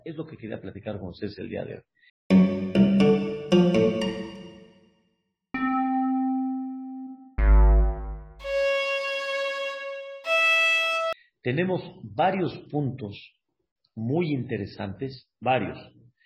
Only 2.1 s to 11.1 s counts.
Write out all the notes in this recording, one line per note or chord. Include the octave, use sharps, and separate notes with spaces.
F#2
C2
D3
F3
A2
A#5
C4
G#1
C#5
E5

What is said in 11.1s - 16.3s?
Tenemos varios puntos muy interesantes, varios.